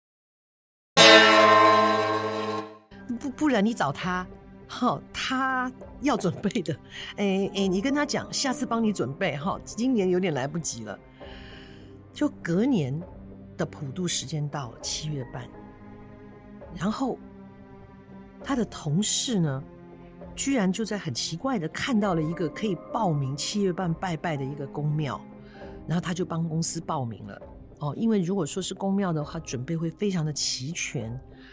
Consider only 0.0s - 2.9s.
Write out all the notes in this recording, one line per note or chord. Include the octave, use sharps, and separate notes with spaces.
G#2 A3 C4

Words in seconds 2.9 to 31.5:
不不然你找他，好，他要准备的。哎哎，你跟他讲，下次帮你准备哈，今年有点来不及了。就隔年的普渡时间到了，七月半，然后他的同事呢，居然就在很奇怪的看到了一个可以报名七月半拜拜的一个宫庙，然后他就帮公司报名了。哦，因为如果说是宫庙的话，准备会非常的齐全，